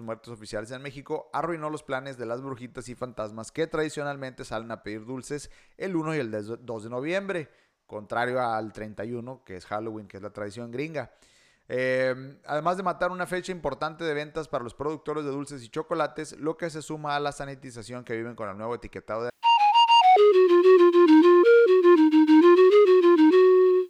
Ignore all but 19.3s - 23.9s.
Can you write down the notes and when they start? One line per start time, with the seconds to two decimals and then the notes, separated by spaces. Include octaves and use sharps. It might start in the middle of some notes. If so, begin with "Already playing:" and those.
19.43 A#5
19.59 G#5
19.73 A#5
19.88 A#5
20.03 F#5
20.17 G#4
20.33 F#4
20.48 F4
20.63 F#4
20.78 F4
20.93 F4
21.07 D#4
21.23 F4
21.44 A#4
21.67 F#4
21.82 F4
21.97 D#4
22.11 D#4
22.27 D#4
22.42 F4
22.56 F#4
22.71 G#4
22.86 F#4
23.02 F4
23.17 D#4
23.32 F#4